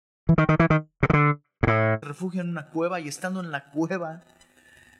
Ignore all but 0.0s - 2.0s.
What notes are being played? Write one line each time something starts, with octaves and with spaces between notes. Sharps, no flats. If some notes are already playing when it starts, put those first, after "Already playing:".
E3
D#3
D#3
E3
D#3
C3
D#3
D3
G#2
A2